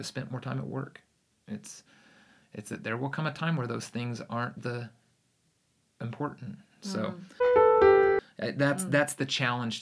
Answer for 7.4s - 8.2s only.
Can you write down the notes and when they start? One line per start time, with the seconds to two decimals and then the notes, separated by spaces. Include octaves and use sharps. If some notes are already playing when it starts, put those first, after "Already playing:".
Already playing: B4
7.56 A4
7.82 G4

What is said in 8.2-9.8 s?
uh, that's that's the challenge